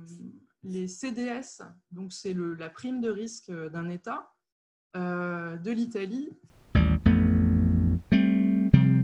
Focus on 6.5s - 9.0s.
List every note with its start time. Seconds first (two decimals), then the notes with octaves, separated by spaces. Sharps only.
6.75 A1 D#2 G3
7.05 A1 F2 A3 B3
8.12 G3 A3 C4
8.73 C3 F3 G3 C4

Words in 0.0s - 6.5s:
les CDS, donc c'est la prime de risque d'un État de l'Italie